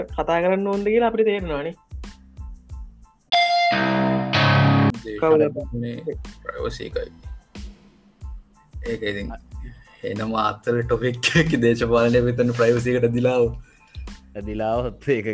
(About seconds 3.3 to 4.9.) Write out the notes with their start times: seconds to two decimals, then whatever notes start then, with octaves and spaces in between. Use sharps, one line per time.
3.35 F5
3.72 C2
4.34 G#2 C#3